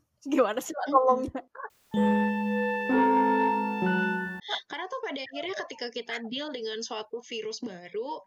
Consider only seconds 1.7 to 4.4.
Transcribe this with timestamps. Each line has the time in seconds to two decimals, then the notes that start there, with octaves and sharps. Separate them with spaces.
1.94 G#3 B4 A5
2.89 C4 F#4 A4 A#4 A#5
3.82 F#3 F#6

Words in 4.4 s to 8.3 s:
Karena tuh pada akhirnya ketika kita deal dengan suatu virus baru,